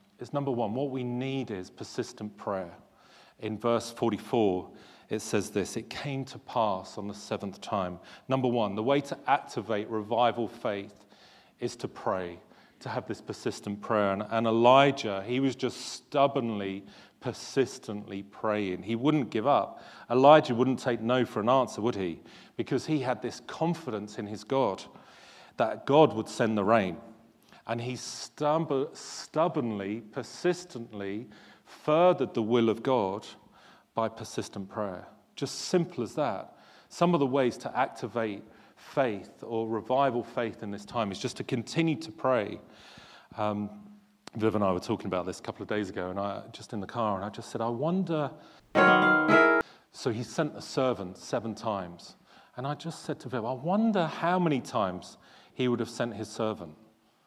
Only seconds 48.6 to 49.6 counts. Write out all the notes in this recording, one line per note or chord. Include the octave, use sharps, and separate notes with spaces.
D#3 F#3 F4 C#5
B3
F5
E4 G#4 A#4 E5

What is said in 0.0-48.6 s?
is number one, what we need is persistent prayer. In verse 44, it says this It came to pass on the seventh time. Number one, the way to activate revival faith is to pray, to have this persistent prayer. And, and Elijah, he was just stubbornly persistently praying. He wouldn't give up. Elijah wouldn't take no for an answer, would he? Because he had this confidence in his God that God would send the rain. And he stubbornly, persistently furthered the will of God by persistent prayer. Just simple as that. Some of the ways to activate faith or revival faith in this time is just to continue to pray. Um, Viv and I were talking about this a couple of days ago, and I just in the car, and I just said, I wonder.